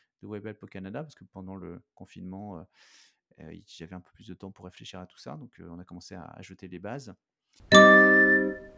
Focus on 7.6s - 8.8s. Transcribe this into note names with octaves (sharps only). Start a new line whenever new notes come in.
G3 C4 D#4 D#5 D6 A6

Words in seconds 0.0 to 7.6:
de WebHelp au Canada, parce que pendant le confinement, j'avais un peu plus de temps pour réfléchir à tout ça. Donc on a commencé à, jeter les bases.